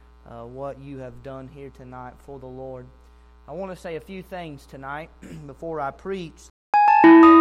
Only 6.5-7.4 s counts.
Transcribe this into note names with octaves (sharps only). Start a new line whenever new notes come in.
G#5
A5
E4
D#6